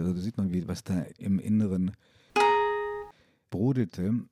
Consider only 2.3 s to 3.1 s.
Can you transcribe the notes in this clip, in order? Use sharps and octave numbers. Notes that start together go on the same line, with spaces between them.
G#4 A#5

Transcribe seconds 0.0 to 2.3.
Also da sieht man, wie, was da im Inneren